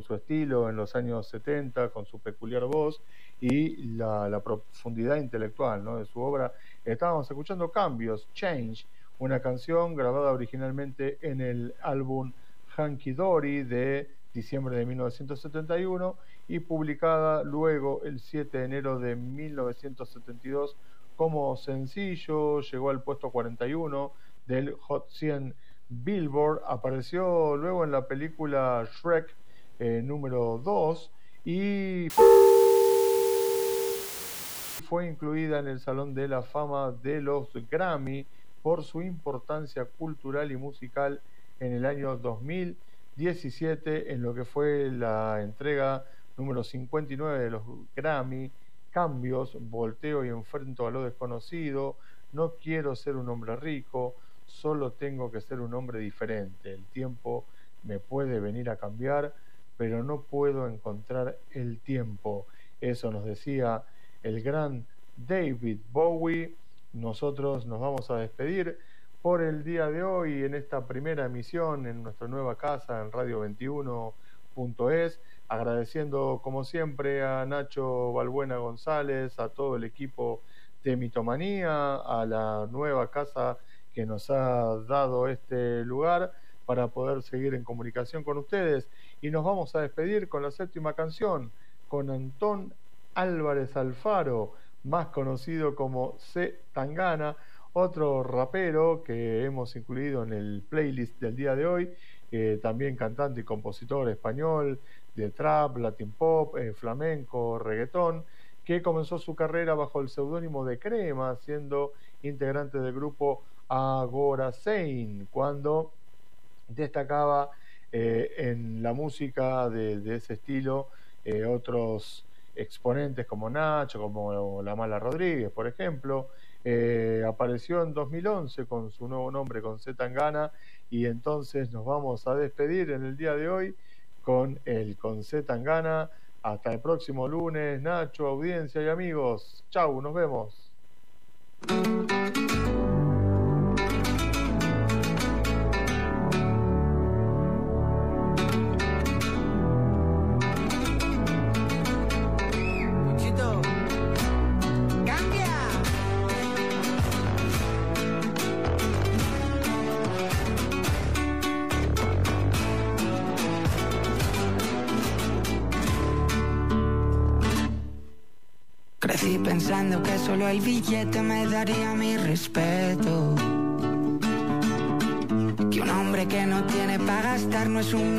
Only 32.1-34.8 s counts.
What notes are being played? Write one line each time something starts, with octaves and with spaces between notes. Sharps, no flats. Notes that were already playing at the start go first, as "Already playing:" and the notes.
G4 A#4 A5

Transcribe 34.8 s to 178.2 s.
fue incluida en el Salón de la Fama de los Grammy por su importancia cultural y musical en el año 2017 en lo que fue la entrega número 59 de los Grammy, Cambios, Volteo y Enfrento a lo desconocido, No quiero ser un hombre rico, solo tengo que ser un hombre diferente. El tiempo me puede venir a cambiar, pero no puedo encontrar el tiempo. Eso nos decía el gran David Bowie. Nosotros nos vamos a despedir por el día de hoy en esta primera emisión en nuestra nueva casa en Radio 21.es, agradeciendo como siempre a Nacho Balbuena González, a todo el equipo de Mitomanía, a la nueva casa que nos ha dado este lugar para poder seguir en comunicación con ustedes. Y nos vamos a despedir con la séptima canción, con Antón Álvarez Alfaro, más conocido como C. Tangana, otro rapero que hemos incluido en el playlist del día de hoy, eh, también cantante y compositor español de trap, latin pop, eh, flamenco, reggaetón, que comenzó su carrera bajo el seudónimo de Crema, siendo integrante del grupo Agora Sein, cuando destacaba eh, en la música de, ese estilo eh, otros exponentes como Nacho, como La Mala Rodríguez, por ejemplo. Eh, apareció en 2011 con su nuevo nombre, con Z Tangana, y entonces nos vamos a despedir en el día de hoy con el con Z Tangana. Hasta el próximo lunes, Nacho, audiencia y amigos. Chau, nos vemos. Solo el billete me daría mi respeto. Que un hombre que no tiene para gastar no es un